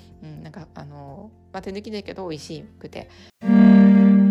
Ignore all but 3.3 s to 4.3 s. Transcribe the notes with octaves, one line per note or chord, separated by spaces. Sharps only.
G3 A#3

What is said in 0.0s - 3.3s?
うん、なんかあの、まあ、手抜きだけど美味しくて、